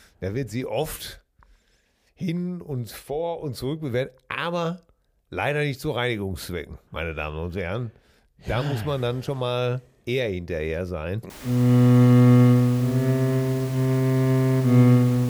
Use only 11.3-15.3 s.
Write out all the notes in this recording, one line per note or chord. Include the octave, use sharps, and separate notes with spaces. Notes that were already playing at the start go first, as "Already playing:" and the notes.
B2
C3
C3
B2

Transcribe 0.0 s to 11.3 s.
Da wird sie oft hin und vor und zurück bewertet, aber leider nicht zu Reinigungszwecken, meine Damen und Herren. Da muss man dann schon mal eher hinterher sein.